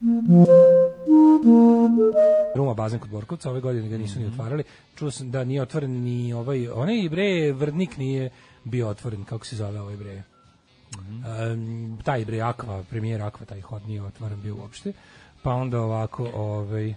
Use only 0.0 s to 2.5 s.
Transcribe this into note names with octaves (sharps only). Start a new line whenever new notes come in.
A#3
F3
C5
D#4
A#3
A4
D#5